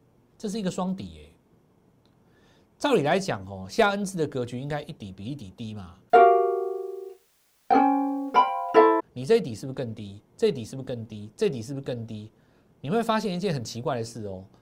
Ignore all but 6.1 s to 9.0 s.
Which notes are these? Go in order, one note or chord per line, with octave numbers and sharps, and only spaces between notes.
F#4 G4 A#4 F5
C#4 G#4 C5 G5
C5 F5 G5 B5
E4 A4 C5 E5